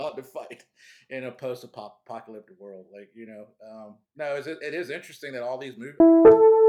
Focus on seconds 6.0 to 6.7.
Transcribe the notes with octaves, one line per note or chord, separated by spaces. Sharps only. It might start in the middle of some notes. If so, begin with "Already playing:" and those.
Already playing: E4
A4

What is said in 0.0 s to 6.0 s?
on to fight in a post-apocalyptic world. Like you know, um, no, it's, it is interesting that all these movies.